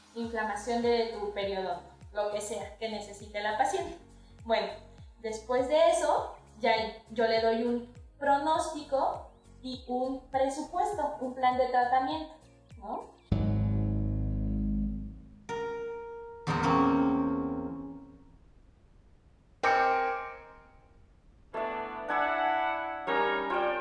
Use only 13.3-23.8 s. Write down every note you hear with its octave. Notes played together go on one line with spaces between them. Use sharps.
G#1 G#2 F#3
A#4
E2 A#2 G#3 A#4 C5 F#5
A#3 C4 C#4
C4 A#4 D#5 G#5 D6 C#7
E3 A3 B3 D4 E5
D4 E4 F#5 G#5 E6
G3 C#4 D#4 A#4 C#5 A#5
C4 F4 C#5 D5 G5